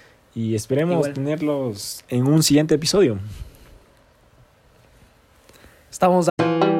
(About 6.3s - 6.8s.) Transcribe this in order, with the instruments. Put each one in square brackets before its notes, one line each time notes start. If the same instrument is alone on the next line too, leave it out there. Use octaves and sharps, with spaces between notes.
[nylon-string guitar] E3 [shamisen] F3
[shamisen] G3